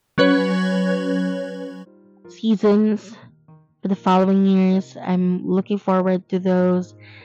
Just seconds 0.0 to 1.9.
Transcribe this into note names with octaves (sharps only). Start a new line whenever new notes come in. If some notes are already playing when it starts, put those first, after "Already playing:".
F#3 C#4 B4 C#5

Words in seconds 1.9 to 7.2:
seasons for the following years. I'm looking forward to those.